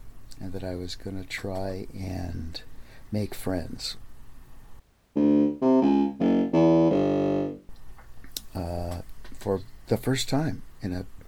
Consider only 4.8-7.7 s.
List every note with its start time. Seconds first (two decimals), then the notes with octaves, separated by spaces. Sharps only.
5.16 D2
5.61 C3
5.82 C#2
6.20 F#1
6.53 E2
6.90 G1